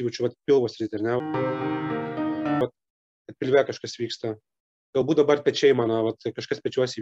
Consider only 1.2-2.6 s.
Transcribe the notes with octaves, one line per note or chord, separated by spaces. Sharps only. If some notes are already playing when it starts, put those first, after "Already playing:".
Already playing: D#3
C3
D#3
A#3
D#4
D3